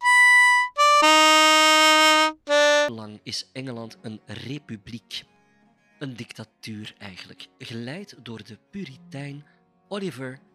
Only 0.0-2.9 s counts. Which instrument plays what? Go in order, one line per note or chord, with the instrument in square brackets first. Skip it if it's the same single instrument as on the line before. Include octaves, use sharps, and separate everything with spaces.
[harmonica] B5
D5
D#4
D4